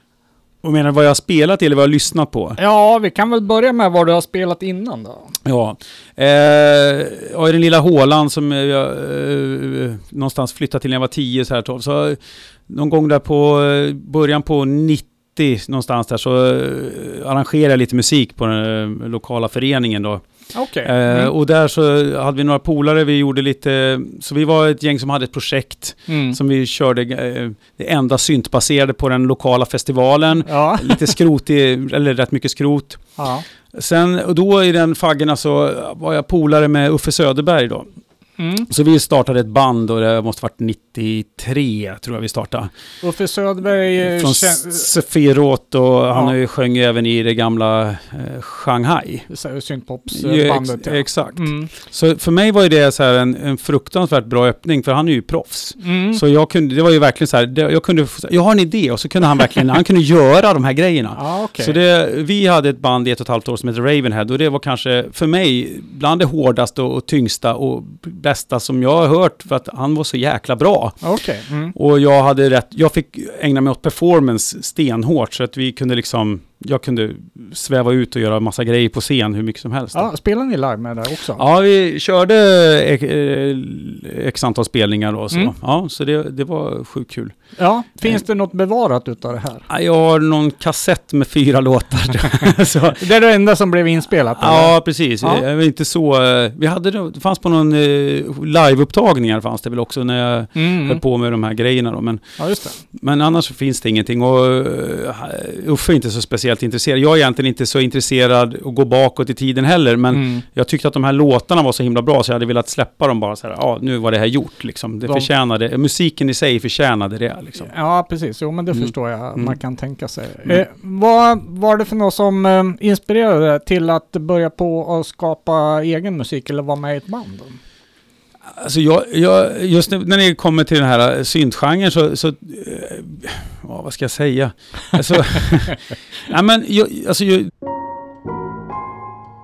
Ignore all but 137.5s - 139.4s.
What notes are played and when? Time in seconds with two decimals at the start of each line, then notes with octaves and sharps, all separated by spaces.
137.62 C#4 A#5
138.25 A1 F#4 A#4 B5
138.70 G#5 C6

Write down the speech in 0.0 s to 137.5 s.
Och menar vad jag har spelat eller vad jag har lyssnat på? Ja, vi kan väl börja med vad du har spelat innan då. Ja. Eh, i den lilla hålan som jag eh, någonstans flyttade till när jag var 10 så här 12. Så någon gång där på eh, början på 90 någonstans där så eh, arrangerade jag lite musik på den eh, lokala föreningen då. Okej. Eh, Mm. och där så hade vi några polare, vi gjorde lite, så vi var ett gäng som hade ett projekt Mm. som vi körde, eh, det enda syntbaserade på den lokala festivalen. Ja. Lite skrot, i, eller rätt mycket skrot. ja. Sen, och då i den faggorna så var jag polare med Uffe Söderberg då. Mm. Så vi startade ett band och det måste varit 93 tror jag vi startade. Uffe Söderberg... eh, Från kän- Sefirot och han Ja. har ju sjöng även i det gamla eh, Shanghai. Syntpopsbandet Ex- Exakt. Mm. Så för mig var ju det så här en, en fruktansvärt bra öppning för han är ju proffs. Mm. Så jag kunde, det var ju verkligen så här, det, jag kunde, jag har en idé och så kunde han verkligen, han kunde göra de här grejerna. Ja, okej. Så det, vi hade ett band i ett och ett halvt år som heter Ravenhead och det var kanske för mig bland det hårdaste och tyngsta och bästa som jag har hört för att han var så jäkla bra. Okej. Mm. Och jag hade rätt, jag fick ägna mig åt performance stenhårt så att vi kunde liksom, jag kunde sväva ut och göra massa grejer på scen hur mycket som helst. Ja, spelar ni live med det också? Ja, vi körde eh, x antal spelningar då. Så, Mm. ja, så det, det var sjukt kul. Ja, finns det något bevarat utav det här? Ja, Jag har någon kassett med fyra låtar. så, Det är det enda som blev inspelat? eller? Ja, precis. Ja. Jag inte så... eh, Vi hade det, fanns på någon eh, liveupptagningar fanns det väl också när jag Mm. höll på med de här grejerna då. Men, Ja, just det. men annars finns det ingenting och Uffe är inte så speciellt intresserad. Jag är egentligen inte så intresserad att gå bakåt i tiden heller, men Mm. jag tyckte att de här låtarna var så himla bra så jag hade velat släppa dem bara så här, ja nu var det här gjort liksom. Det De- förtjänade, musiken i sig förtjänade det liksom. Ja, precis. Jo, men det Mm. förstår jag. Mm. Man kan tänka sig. Mm. Eh, vad var det för något som eh, inspirerade till att börja på att skapa egen musik eller vara med i ett band? Alltså jag, jag, just när det kommer till den här eh, syntgenren så, så eh, ja, vad ska jag säga? Alltså, nej men, jag, alltså,